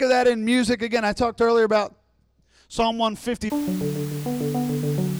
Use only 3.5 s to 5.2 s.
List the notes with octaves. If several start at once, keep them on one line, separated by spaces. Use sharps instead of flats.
D4
F#3
D3
D3
D3
B3
D3
B3
D3
D3
F#3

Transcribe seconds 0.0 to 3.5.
of that in music. Again, I talked earlier about Psalm 150,